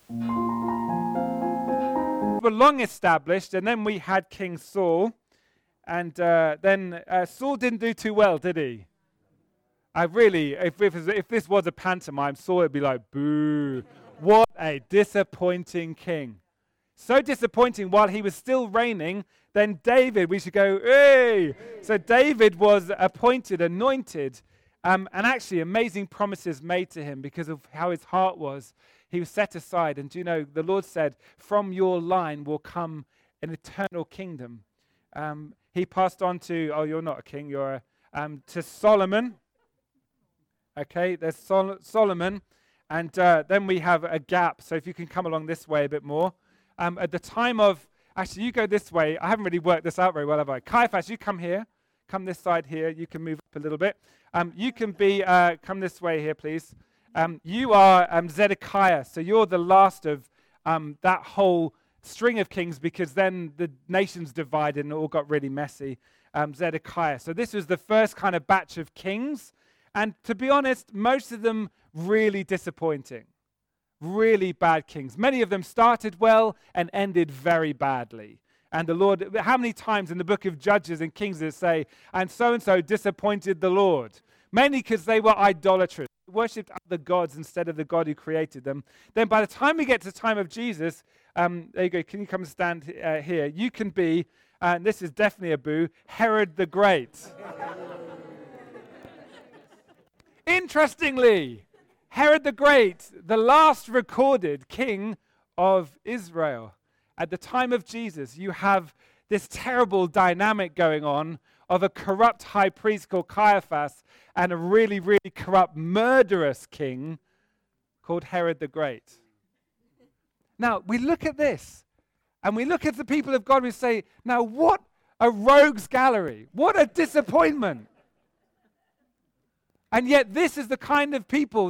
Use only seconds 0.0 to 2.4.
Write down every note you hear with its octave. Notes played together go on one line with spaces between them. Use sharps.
A#2
C6
F4
A#5
F4
A#5
F3 G#5
C4 F5
F4 G#5
C4 G#5
D#4 A#5
G#3 G#5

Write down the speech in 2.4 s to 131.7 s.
were long established, and then we had King Saul. And uh, then uh, Saul didn't do too well, did he? I really, if, if, if this was a pantomime, Saul would be like, boo. what a disappointing king. So disappointing while he was still reigning. Then David, we should go, hey! So David was appointed, anointed, um, and actually amazing promises made to him because of how his heart was. He was set aside. And do you know, the Lord said, from your line will come an eternal kingdom. Um, he passed on to, oh, you're not a king, you're a, um, to Solomon. Okay, there's Sol- Solomon. And uh, then we have a gap. So if you can come along this way a bit more. Um, at the time of, actually, you go this way. I haven't really worked this out very well, have I? Caiaphas, you come here. Come this side here. You can move up a little bit. Um, you can be, uh, come this way here, please. Um, you are um, Zedekiah. So you're the last of um, that whole string of kings because then the nations divided and it all got really messy. Um, Zedekiah. So this was the first kind of batch of kings and to be honest, most of them really disappointing. Really bad kings. Many of them started well and ended very badly. And the Lord, how many times in the book of Judges and Kings does it say, and so and so disappointed the Lord? Mainly because they were idolatrous, worshipped other gods instead of the God who created them. Then by the time we get to the time of Jesus, um, there you go, can you come and stand uh, here? You can be, and this is definitely a boo, Herod the Great. Interestingly, Herod the Great, the last recorded king of Israel. At the time of Jesus, you have this terrible dynamic going on of a corrupt high priest called Caiaphas and a really, really corrupt, murderous king called Herod the Great. Now, we look at this and we look at the people of God and we say, now, what a rogues gallery! What a disappointment! And yet, this is the kind of people